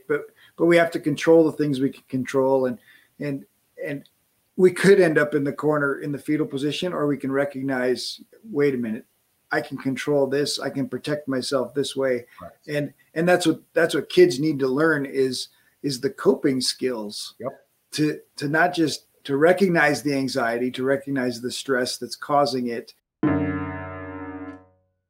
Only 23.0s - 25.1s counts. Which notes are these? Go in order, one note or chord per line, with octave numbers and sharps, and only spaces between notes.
F#2 D3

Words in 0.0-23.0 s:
But but we have to control the things we can control, and and and we could end up in the corner in the fetal position, or we can recognize, wait a minute, I can control this, I can protect myself this way, right. and and that's what that's what kids need to learn is is the coping skills yep. to to not just to recognize the anxiety, to recognize the stress that's causing it,